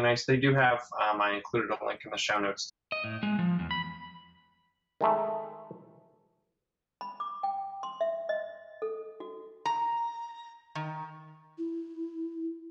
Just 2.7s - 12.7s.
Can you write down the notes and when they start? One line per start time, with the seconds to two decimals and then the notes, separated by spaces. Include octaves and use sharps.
2.92 D#5
3.04 A2
3.23 G#3
3.39 F3
3.59 E2
3.71 B5
5.01 D#3 G#3 A3
7.01 B5
7.20 D6
7.43 G5
7.83 C6
8.01 E5
8.29 D#5
8.82 A4
9.20 F#4
9.66 A#5
10.75 D#3
11.58 E4